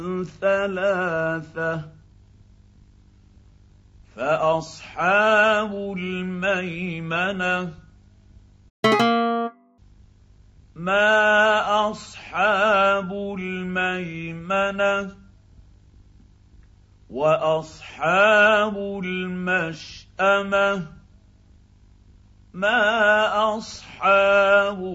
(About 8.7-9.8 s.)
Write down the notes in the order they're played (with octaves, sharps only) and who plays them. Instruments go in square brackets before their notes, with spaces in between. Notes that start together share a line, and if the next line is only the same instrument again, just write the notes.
[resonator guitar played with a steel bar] A3
G#4
A#3